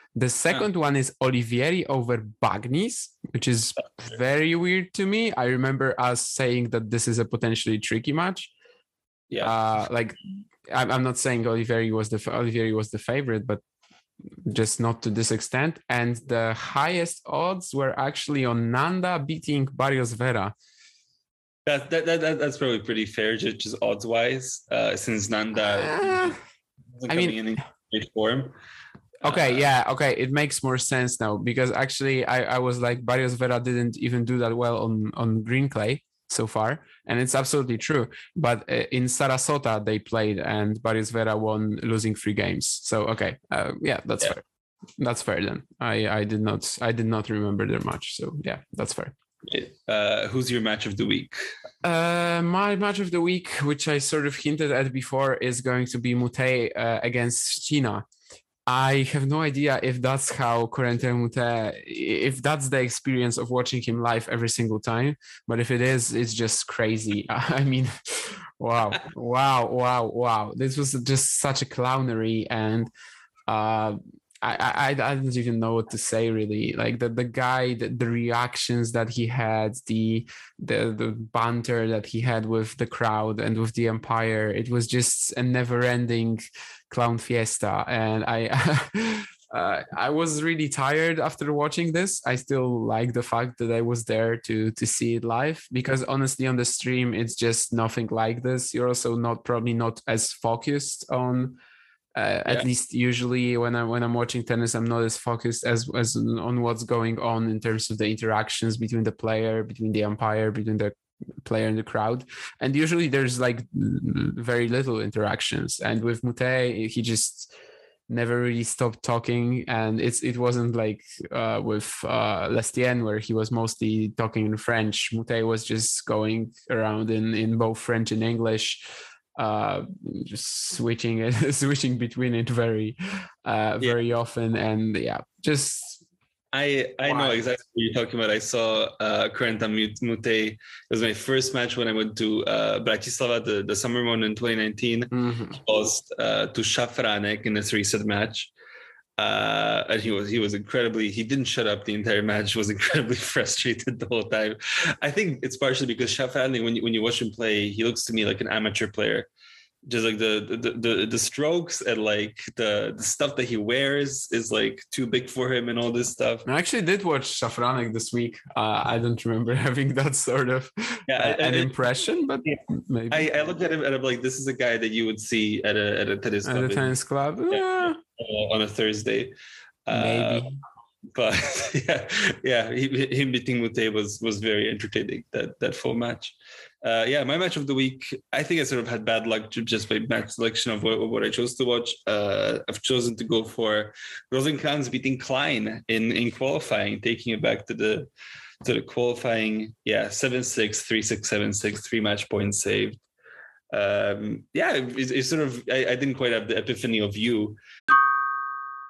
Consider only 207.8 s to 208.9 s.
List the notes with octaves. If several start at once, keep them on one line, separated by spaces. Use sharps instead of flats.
C#6 D#6 G6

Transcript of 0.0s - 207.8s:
The second one is Olivieri over Bagnis, which is very weird to me. I remember us saying that this is a potentially tricky match. Yeah, uh, like I'm, I'm not saying Olivieri was the Olivieri was the favorite, but just not to this extent. And the highest odds were actually on Nanda beating Barrios Vera. That, that, that, that's probably pretty fair, just, just odds wise, uh, since Nanda uh, I mean, in great form. Okay, uh, yeah, okay, it makes more sense now because actually I, I was like Barrios Vera didn't even do that well on on green clay so far, and it's absolutely true. But uh, in Sarasota they played, and Barrios Vera won, losing three games. So okay, uh, yeah, that's yeah. fair. That's fair then. I I did not I did not remember their match. So yeah, that's fair. Uh, who's your match of the week? Uh, my match of the week, which I sort of hinted at before, is going to be Moutet uh, against China. I have no idea if that's how Corentin Moutet, if that's the experience of watching him live every single time. But if it is, it's just crazy. I mean, wow, wow, wow, wow. This was just such a clownery. And uh, I, I, I don't even know what to say really. Like the, the guy, the, the reactions that he had, the, the the banter that he had with the crowd and with the empire, it was just a never-ending clown fiesta. And I uh, I was really tired after watching this. I still like the fact that I was there to to see it live because honestly, on the stream, it's just nothing like this. You're also not probably not as focused on uh, yeah. At least usually when I'm when I'm watching tennis, I'm not as focused as as on what's going on in terms of the interactions between the player, between the umpire, between the player and the crowd. And usually there's like very little interactions. And with Moutet, he just never really stopped talking and it's it wasn't like uh, with uh, Lestienne where he was mostly talking in French. Moutet was just going around in in both French and English uh just switching it switching between it very uh very yeah. often and yeah just I I know exactly what you're talking about. I saw uh Moutet. It was my first match when I went to uh Bratislava, the, the summer one in 2019. Mm-hmm. Lost uh, to Shafranek in a three set match. Uh, and he was he was incredibly he didn't shut up. The entire match was incredibly frustrated the whole time. I think it's partially because Shafranek, when you, when you watch him play he looks to me like an amateur player just like the the the, the strokes and like the the stuff that he wears is like too big for him and all this stuff. I actually did watch Shafranek this week. Uh, I don't remember having that sort of yeah, uh, an it, impression, but yeah. maybe I, I, looked at him and I'm like, this is a guy that you would see at a at a tennis at club. a tennis club yeah, uh, on a Thursday. Maybe. Uh, but yeah, yeah, he, him beating Moutet was was very entertaining that that full match. Uh, yeah, my match of the week. I think I sort of had bad luck just by match selection of what, what I chose to watch. Uh, I've chosen to go for Rosenkranz beating Klein in in qualifying, taking it back to the to the qualifying. Yeah, seven six three six seven six three match points saved. Um, yeah, it's it sort of I, I, didn't quite have the epiphany of you